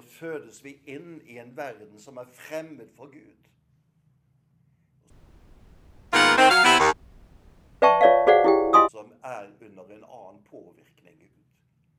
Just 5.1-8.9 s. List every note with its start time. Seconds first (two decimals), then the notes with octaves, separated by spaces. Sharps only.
6.13 G#2 D#3 A#3 B3 F4 F#5
6.37 D#3 C4
6.49 F#3 F5
6.64 C3 B3 C4 E4
6.79 D#2
7.82 B4 D5 E5 G5 A5 C#6
8.01 F4 C#5 D5 E5 F5
8.27 F#4 G#4 C5 D5 F5 F#5
8.44 E4 G4 G5
8.73 F4 D#5 G#5 C6 D#6 E6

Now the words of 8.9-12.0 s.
som er under en annen påvirkning Gud.